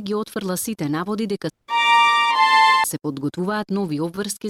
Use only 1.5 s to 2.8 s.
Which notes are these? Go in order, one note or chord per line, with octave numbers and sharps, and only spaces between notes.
A#5 D6
A5 C6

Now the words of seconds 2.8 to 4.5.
се подготвуваат нови обврски